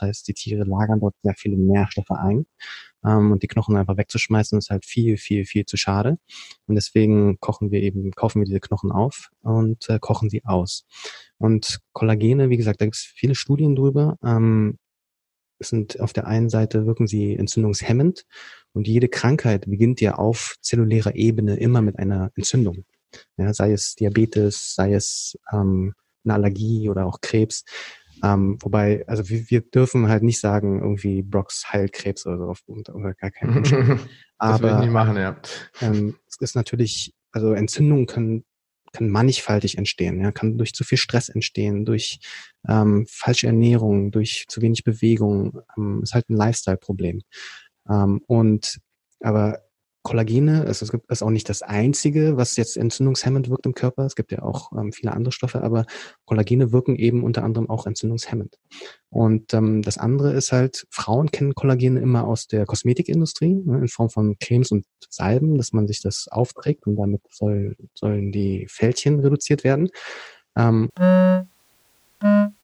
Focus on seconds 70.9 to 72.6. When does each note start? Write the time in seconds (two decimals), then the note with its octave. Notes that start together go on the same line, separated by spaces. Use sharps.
70.99 F#3
72.23 G#3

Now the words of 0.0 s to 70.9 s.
heißt, die Tiere lagern dort sehr viele Nährstoffe ein. Ähm, und die Knochen einfach wegzuschmeißen, ist halt viel, viel, viel zu schade. Und deswegen kochen wir eben, kaufen wir diese Knochen auf und äh, kochen sie aus. Und Kollagene, wie gesagt, da gibt es viele Studien drüber. Ähm, sind auf der einen Seite wirken sie entzündungshemmend und jede Krankheit beginnt ja auf zellulärer Ebene immer mit einer Entzündung. Ja, sei es Diabetes, sei es ähm, eine Allergie oder auch Krebs. Ähm, wobei, also wir, wir dürfen halt nicht sagen, irgendwie Brox heilt Krebs oder so, auf, oder gar keinen. Aber, das ich nicht machen, ja. Ähm, es ist natürlich, also Entzündungen können kann mannigfaltig entstehen. Ja, kann durch zu viel Stress entstehen, durch ähm, falsche Ernährung, durch zu wenig Bewegung. Ähm, ist halt ein Lifestyle-Problem. Ähm, und aber Kollagene es, es gibt, ist auch nicht das einzige, was jetzt entzündungshemmend wirkt im Körper. Es gibt ja auch ähm, viele andere Stoffe, aber Kollagene wirken eben unter anderem auch entzündungshemmend. Und ähm, das andere ist halt, Frauen kennen Kollagene immer aus der Kosmetikindustrie, ne, in Form von Cremes und Salben, dass man sich das aufträgt und damit soll, sollen die Fältchen reduziert werden ähm,